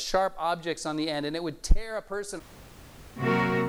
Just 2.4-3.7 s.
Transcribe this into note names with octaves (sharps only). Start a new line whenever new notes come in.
C3 F#3 A#3 F#4 A#4